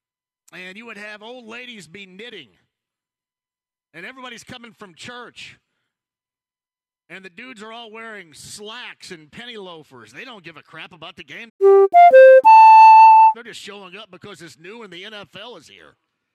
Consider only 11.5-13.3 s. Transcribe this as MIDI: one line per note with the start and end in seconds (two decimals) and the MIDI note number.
11.62 11.85 67
11.93 12.11 77
12.12 12.38 72
12.45 13.28 81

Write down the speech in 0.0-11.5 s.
and you would have old ladies be knitting and everybody's coming from church and the dudes are all wearing slacks and penny loafers. They don't give a crap about the game.